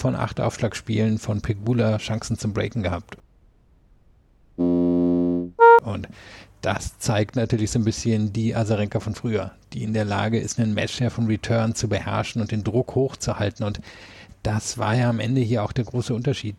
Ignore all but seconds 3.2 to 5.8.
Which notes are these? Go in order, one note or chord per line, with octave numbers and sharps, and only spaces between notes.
F2
A#4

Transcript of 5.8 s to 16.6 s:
Und das zeigt natürlich so ein bisschen die Azarenka von früher, die in der Lage ist, einen Matchshare von Return zu beherrschen und den Druck hochzuhalten. Und das war ja am Ende hier auch der große Unterschied.